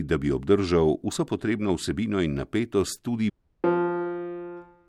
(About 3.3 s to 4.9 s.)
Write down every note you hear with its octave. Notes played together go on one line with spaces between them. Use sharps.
F3